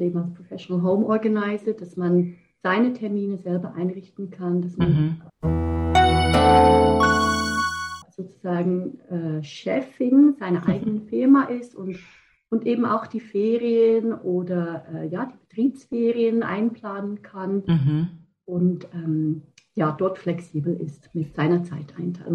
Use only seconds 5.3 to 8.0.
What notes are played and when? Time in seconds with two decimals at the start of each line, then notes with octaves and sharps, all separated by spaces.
5.43 E2 E3
5.95 F#4 F#5
6.33 A3 C4 D4
7.00 C#6 F#6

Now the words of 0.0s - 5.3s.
eben als Professional Home Organizer, dass man seine Termine selber einrichten kann, dass man mhm.